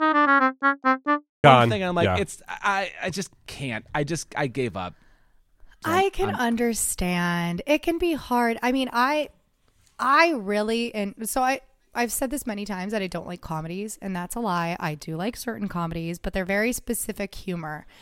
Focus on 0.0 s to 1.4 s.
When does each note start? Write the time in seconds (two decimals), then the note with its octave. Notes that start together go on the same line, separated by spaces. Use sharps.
0.01 D#4
0.13 D4
0.27 C#4
0.40 C4
0.63 C#4
0.85 C4
1.07 D4